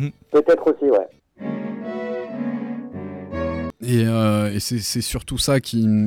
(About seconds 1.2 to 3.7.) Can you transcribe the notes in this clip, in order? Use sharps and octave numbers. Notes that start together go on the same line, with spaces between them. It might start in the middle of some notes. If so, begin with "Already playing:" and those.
D3 D#3 F#3 G#3 A#3 C#4
A3 F#4 B4 E5
D3 G#3 A#3 B3 C#4
F#2 D3 G3
E2 G#3 C#5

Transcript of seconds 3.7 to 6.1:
Et, euh, et c'est surtout ça qui,